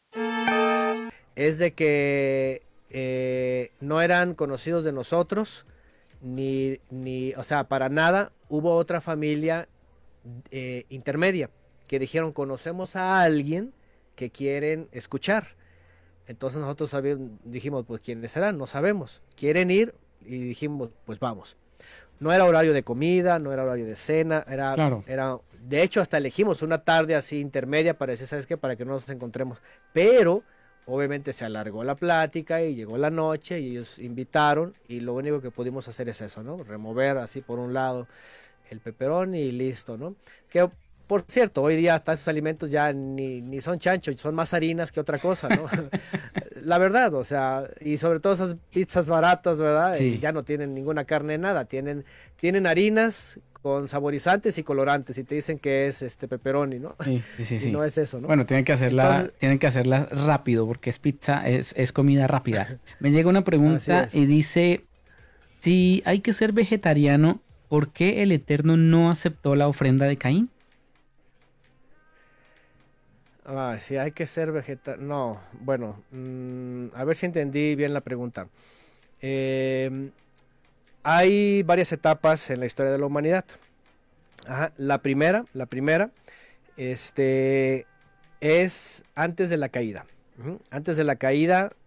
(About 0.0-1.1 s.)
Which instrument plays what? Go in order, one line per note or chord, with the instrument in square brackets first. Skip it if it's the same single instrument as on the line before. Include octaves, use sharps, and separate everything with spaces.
[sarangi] A#3 [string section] A4
[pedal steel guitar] D#5 G5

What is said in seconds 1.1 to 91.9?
es de que eh, no eran conocidos de nosotros, ni, ni, o sea, para nada hubo otra familia eh, intermedia que dijeron conocemos a alguien que quieren escuchar. Entonces nosotros dijimos, pues quiénes serán, no sabemos. Quieren ir y dijimos, pues vamos. No era horario de comida, no era horario de cena, era, era de hecho hasta elegimos una tarde así intermedia para decir, ¿sabes qué? Para que no nos encontremos. Pero obviamente se alargó la plática y llegó la noche y ellos invitaron y lo único que pudimos hacer es eso, ¿no? Remover así por un lado el peperón y listo, ¿no? Que por cierto, hoy día hasta esos alimentos ya ni, ni son chanchos, son más harinas que otra cosa, ¿no? la verdad, o sea, y sobre todo esas pizzas baratas, ¿verdad? Y ya no tienen ninguna carne, nada, tienen, tienen harinas con saborizantes y colorantes y te dicen que es este pepperoni, ¿no? Sí, sí, sí. no es eso, ¿no? Bueno, tienen que hacerla, tienen que hacerla rápido porque es pizza, es, es comida rápida. Me llega una pregunta y dice, si hay que ser vegetariano, ¿por qué el Eterno no aceptó la ofrenda de Caín? Ah, si hay que ser vegetariano. No, bueno, mm, a ver si entendí bien la pregunta. Em, hay varias etapas en la historia de la humanidad. la primera, la primera, este, es antes de la caída. Antes de la caída,